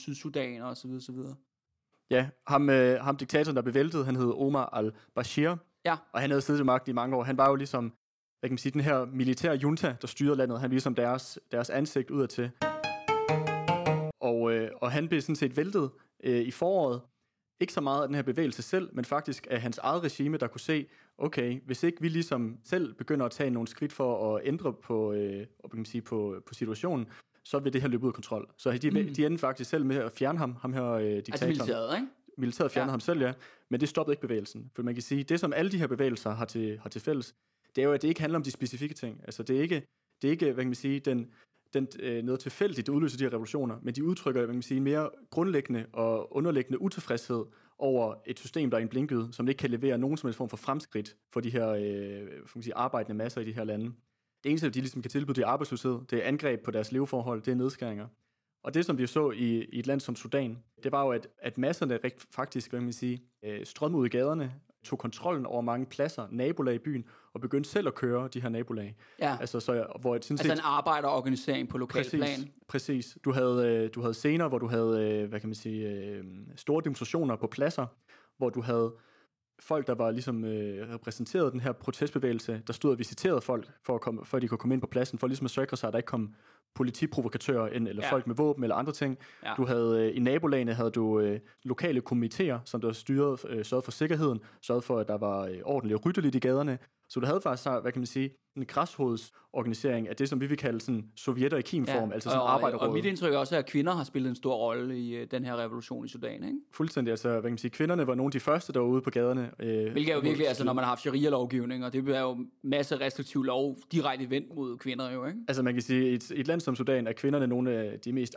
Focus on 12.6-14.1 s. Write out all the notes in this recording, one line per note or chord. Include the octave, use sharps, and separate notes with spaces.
D#4
G#5
A4
D#3
G#4
F3
D#3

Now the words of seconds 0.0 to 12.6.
Sydsudan og så videre, så videre. Ja, ham, øh, ham diktatoren, der blev væltet, han hed Omar al-Bashir, Ja, og han havde siddet ved magten i mange år. Han var jo ligesom, hvad kan man sige, den her militære junta, der styrede landet. Han var ligesom deres, deres ansigt udadtil.